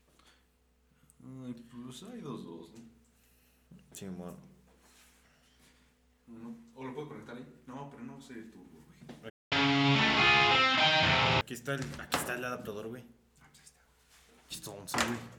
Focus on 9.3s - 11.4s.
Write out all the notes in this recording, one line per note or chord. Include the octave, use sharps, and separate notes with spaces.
C#3
C#2 A3
F4 G#4
C4
D#4 G5
E2 C3